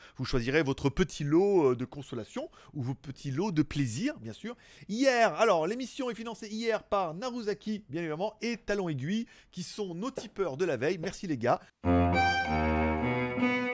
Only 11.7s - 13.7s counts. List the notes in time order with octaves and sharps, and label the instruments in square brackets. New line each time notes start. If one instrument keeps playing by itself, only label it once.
[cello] F2
G5
D#2
B2
B3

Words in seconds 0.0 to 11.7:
Vous choisirez votre petit lot euh, de consolation ou vos petits lots de plaisir, bien sûr. Hier, alors l'émission est financée hier par Naruzaki, bien évidemment, et Talon Aiguille, qui sont nos tipeurs de la veille. Merci les gars.